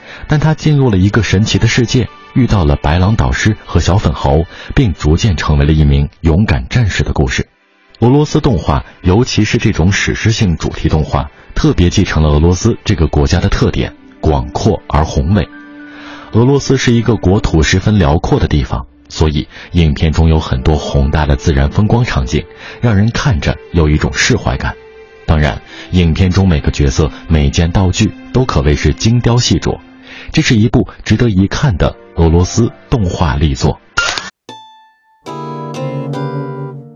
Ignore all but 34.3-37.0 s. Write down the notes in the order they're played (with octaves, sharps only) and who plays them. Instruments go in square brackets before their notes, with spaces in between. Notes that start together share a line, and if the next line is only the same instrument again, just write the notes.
[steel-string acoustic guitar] A5
[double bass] D3 A#3 [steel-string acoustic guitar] G3 E4 G#4
[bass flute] C#3 [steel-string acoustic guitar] C4 E4 F4
[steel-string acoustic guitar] G4 B4 F5